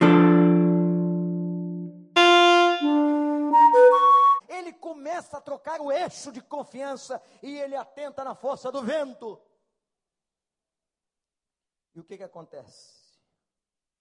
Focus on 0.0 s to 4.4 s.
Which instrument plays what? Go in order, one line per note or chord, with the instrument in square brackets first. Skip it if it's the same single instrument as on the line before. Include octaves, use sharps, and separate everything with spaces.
[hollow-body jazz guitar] F3 D4 A4
[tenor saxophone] F4
[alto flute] D4
A#5
B4
C#6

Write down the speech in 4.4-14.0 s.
Ele começa a trocar o eixo de confiança. E ele atenta na força do vento. E o que, que acontece?